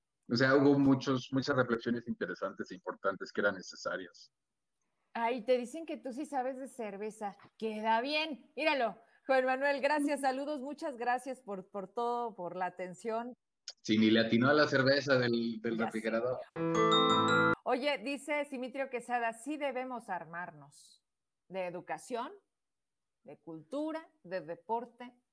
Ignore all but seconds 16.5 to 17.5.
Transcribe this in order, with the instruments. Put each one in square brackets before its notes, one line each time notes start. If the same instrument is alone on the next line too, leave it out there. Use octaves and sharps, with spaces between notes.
[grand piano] E3
[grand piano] A3 [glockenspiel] D6
[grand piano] C4 [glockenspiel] E6
[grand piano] A2 [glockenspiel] E6
[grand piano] E3 [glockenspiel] F6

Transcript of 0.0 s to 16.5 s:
O sea, hubo muchos, muchas reflexiones interesantes e importantes que eran necesarias. Ay, te dicen que tú sí sabes de cerveza. Queda bien. Míralo. Juan Manuel, gracias, saludos, muchas gracias por, por todo, por la atención. Sí, ni le atinó a la cerveza del, del refrigerador.